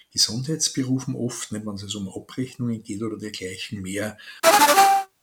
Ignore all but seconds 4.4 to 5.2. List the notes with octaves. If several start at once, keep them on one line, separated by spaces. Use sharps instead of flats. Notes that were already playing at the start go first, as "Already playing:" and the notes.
E5
G#5
A5
D5
G5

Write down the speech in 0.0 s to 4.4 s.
Gesundheitsberufen oft, wenn es also um Abrechnungen geht oder dergleichen mehr.